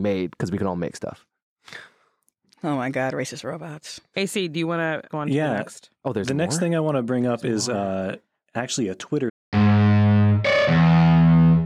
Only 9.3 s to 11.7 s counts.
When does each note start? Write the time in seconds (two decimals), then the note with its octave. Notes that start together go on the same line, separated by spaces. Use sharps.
9.54 G#2
10.45 C#5 D5
10.68 E2